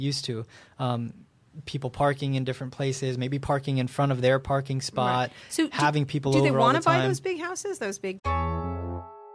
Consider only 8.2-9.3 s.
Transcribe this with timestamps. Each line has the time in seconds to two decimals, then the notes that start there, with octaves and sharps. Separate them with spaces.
8.25 E2 G#4 C#5 E5 A5
8.63 F2